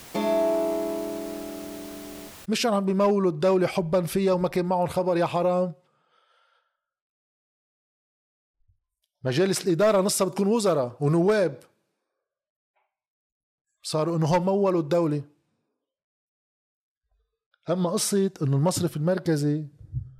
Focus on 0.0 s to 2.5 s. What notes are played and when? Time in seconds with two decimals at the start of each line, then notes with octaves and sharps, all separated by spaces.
0.14 F#3 G#3 D4 E4